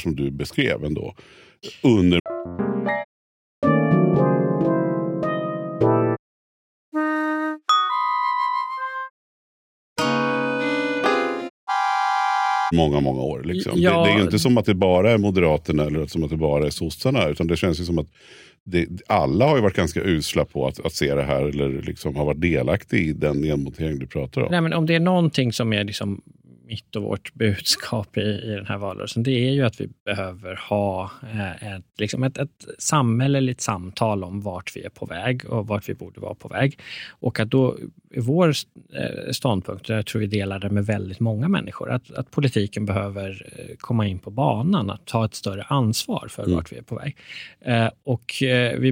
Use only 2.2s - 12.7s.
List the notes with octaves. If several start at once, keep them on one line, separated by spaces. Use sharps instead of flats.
F4 D5 E5
F2
C3 G3 G#3 A#3
D5 E5 G#5 A#5 A#6 C7
D#3 A3 A#3 C#4 D5
D#3 F3 F#3
C#3 G#4 C5
E4 C5
D#5
A#2 E4 G4 A4 B4 D5
D#4
F#4 D#6
B5 C6
C5
C#3 A#3 C#4 D#4 B4
D4
C4 F4 G4 G#4
G5 G#5 B5 C6 D6 F6